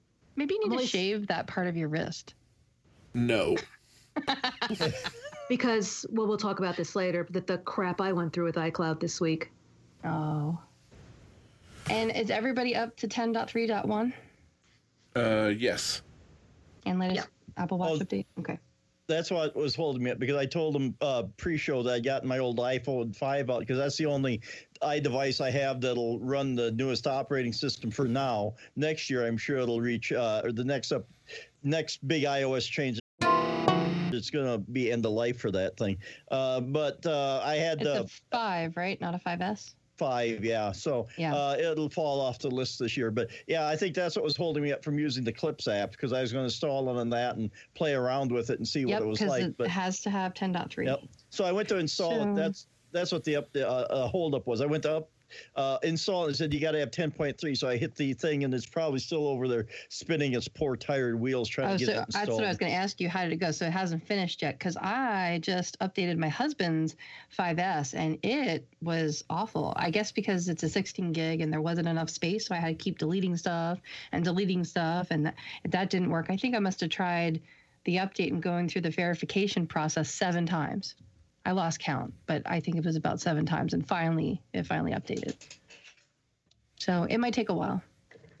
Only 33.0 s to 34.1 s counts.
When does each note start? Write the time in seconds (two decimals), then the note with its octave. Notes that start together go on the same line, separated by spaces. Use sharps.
33.21 C2 E3 A#3 F4 B4
33.68 D3 F3 F#4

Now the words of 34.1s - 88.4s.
It's going to be end of life for that thing. Uh, but uh, I had It's the a 5, right? Not a 5S? five. Yeah, so Yeah. Uh, it'll fall off the list this year. But yeah, I think that's what was holding me up from using the Clips app because I was going to install it on that and play around with it and see Yep, what it was like. it but has to have 10.3. Yep. So I went to install So- it. That's that's what the up the uh, uh, hold up was. I went to up uh, install and said you got to have 10.3. So I hit the thing and it's probably still over there spinning its poor tired wheels trying Oh, to get so it that's what I was going to ask you. How did it go? So it hasn't finished yet because I just updated my husband's 5S and it was awful. I guess because it's a 16 gig and there wasn't enough space, so I had to keep deleting stuff and deleting stuff, and that, that didn't work. I think I must have tried the update and going through the verification process seven times. I lost count, but I think it was about seven times, and finally it finally updated. So it might take a while.